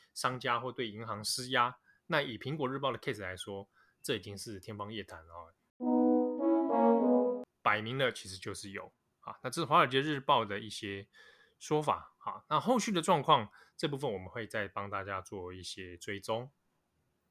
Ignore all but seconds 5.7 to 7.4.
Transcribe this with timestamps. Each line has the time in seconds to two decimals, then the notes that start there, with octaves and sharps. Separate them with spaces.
5.81 B3 D#4
6.39 C#4 E4
6.69 A#3 C#4
6.98 G#3 B3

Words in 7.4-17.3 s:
摆明了其实就是有啊。那这是华尔街日报的一些说法啊，那后续的状况这部分我们会再帮大家做一些追踪。